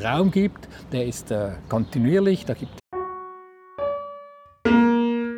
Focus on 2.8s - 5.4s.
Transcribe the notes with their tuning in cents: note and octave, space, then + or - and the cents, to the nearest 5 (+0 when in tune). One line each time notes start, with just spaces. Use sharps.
F#4 +5
D5 -40
A#3 +20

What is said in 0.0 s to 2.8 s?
Raum gibt, der ist äh, kontinuierlich, da gibt